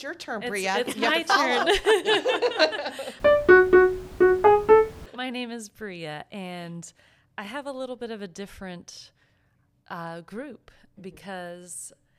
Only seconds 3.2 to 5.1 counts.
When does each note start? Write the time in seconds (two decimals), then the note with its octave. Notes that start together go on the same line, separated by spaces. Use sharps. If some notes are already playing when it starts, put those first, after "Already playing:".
3.24 D5
3.49 F#4
3.73 F#4
4.20 F#4
4.44 G#4
4.69 A4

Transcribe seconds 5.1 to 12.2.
my name is Bria, and I have a little bit of a different uh, group because